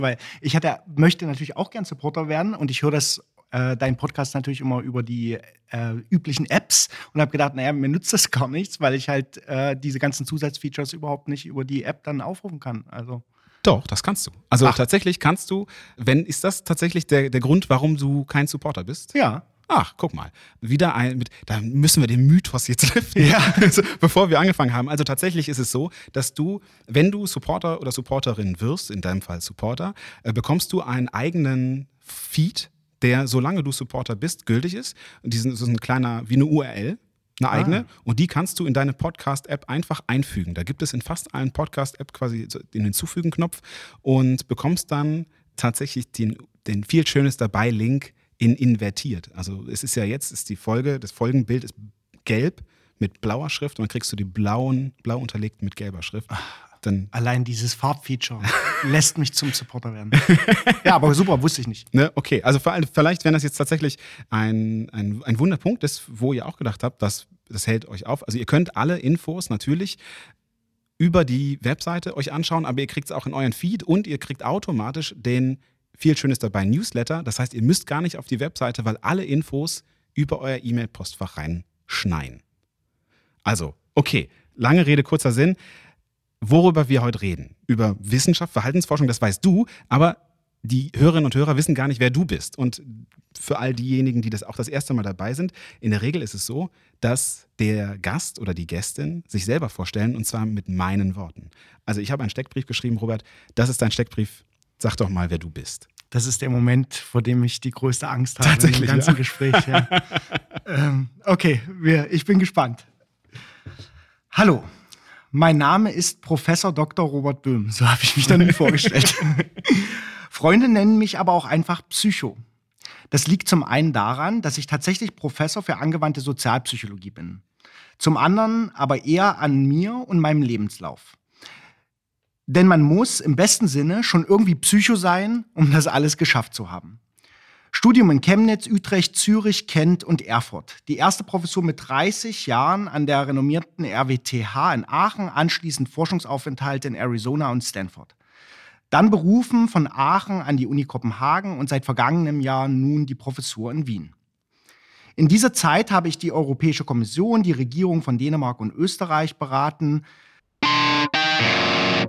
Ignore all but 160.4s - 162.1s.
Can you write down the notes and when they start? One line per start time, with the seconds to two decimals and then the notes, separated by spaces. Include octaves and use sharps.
160.63 D4 C6
161.14 D#4 G5
161.40 F#2 A#2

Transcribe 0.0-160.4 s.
weil ich hatte, möchte natürlich auch gern Supporter werden und ich höre das äh, deinen Podcast natürlich immer über die äh, üblichen Apps und habe gedacht, naja, mir nützt das gar nichts, weil ich halt äh, diese ganzen Zusatzfeatures überhaupt nicht über die App dann aufrufen kann. Also doch, das kannst du. Also Ach. tatsächlich kannst du, wenn, ist das tatsächlich der, der Grund, warum du kein Supporter bist? Ja. Ach, guck mal. Wieder ein, mit, da müssen wir den Mythos jetzt liften, ja. also, bevor wir angefangen haben. Also tatsächlich ist es so, dass du, wenn du Supporter oder Supporterin wirst, in deinem Fall Supporter, äh, bekommst du einen eigenen Feed, der, solange du Supporter bist, gültig ist. Und diesen, das ist ein kleiner, wie eine URL, eine ah. eigene. Ah. Und die kannst du in deine Podcast-App einfach einfügen. Da gibt es in fast allen Podcast-App quasi den Hinzufügen-Knopf und bekommst dann tatsächlich den, den viel Schönes dabei Link in invertiert. Also es ist ja jetzt, ist die Folge, das Folgenbild ist gelb mit blauer Schrift und dann kriegst du die blauen, blau unterlegt mit gelber Schrift. Dann Allein dieses Farbfeature lässt mich zum Supporter werden. ja, aber super, wusste ich nicht. Ne? Okay, also vielleicht, wenn das jetzt tatsächlich ein, ein, ein Wunderpunkt ist, wo ihr auch gedacht habt, dass das hält euch auf. Also ihr könnt alle Infos natürlich über die Webseite euch anschauen, aber ihr kriegt es auch in euren Feed und ihr kriegt automatisch den viel Schönes dabei Newsletter. Das heißt, ihr müsst gar nicht auf die Webseite, weil alle Infos über euer E-Mail-Postfach reinschneien. Also, okay, lange Rede, kurzer Sinn. Worüber wir heute reden? Über Wissenschaft, Verhaltensforschung, das weißt du, aber die Hörerinnen und Hörer wissen gar nicht, wer du bist. Und für all diejenigen, die das auch das erste Mal dabei sind, in der Regel ist es so, dass der Gast oder die Gästin sich selber vorstellen und zwar mit meinen Worten. Also ich habe einen Steckbrief geschrieben, Robert. Das ist dein Steckbrief. Sag doch mal, wer du bist. Das ist der Moment, vor dem ich die größte Angst habe Tatsächlich, im ganzen ja. Gespräch. Ja. ähm, okay, wir, ich bin gespannt. Hallo, mein Name ist Professor Dr. Robert Böhm. So habe ich mich dann vorgestellt. Freunde nennen mich aber auch einfach Psycho. Das liegt zum einen daran, dass ich tatsächlich Professor für angewandte Sozialpsychologie bin. Zum anderen aber eher an mir und meinem Lebenslauf. Denn man muss im besten Sinne schon irgendwie Psycho sein, um das alles geschafft zu haben. Studium in Chemnitz, Utrecht, Zürich, Kent und Erfurt. Die erste Professur mit 30 Jahren an der renommierten RWTH in Aachen, anschließend Forschungsaufenthalte in Arizona und Stanford. Dann berufen von Aachen an die Uni Kopenhagen und seit vergangenem Jahr nun die Professur in Wien. In dieser Zeit habe ich die Europäische Kommission, die Regierung von Dänemark und Österreich beraten,